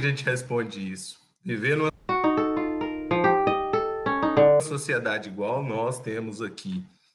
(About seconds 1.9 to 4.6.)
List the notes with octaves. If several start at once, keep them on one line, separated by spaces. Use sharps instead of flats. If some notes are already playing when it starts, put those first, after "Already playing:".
F#4
D#4
A4
F4
A#4
F3
G4
D#5
A4
C#4
D#4
D3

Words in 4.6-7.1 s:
sociedade igual nós temos aqui,